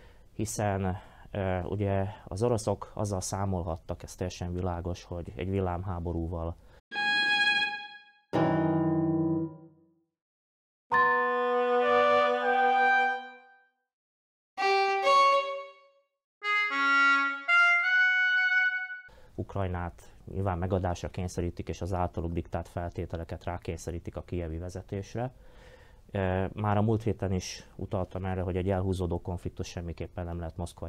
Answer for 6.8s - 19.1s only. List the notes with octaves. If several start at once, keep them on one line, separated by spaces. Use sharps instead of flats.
G#5
F#2 D#3 E3
B3 A#5 C6 A6
D5
G5
G4
C#5
G#4
C#4
F5
F#5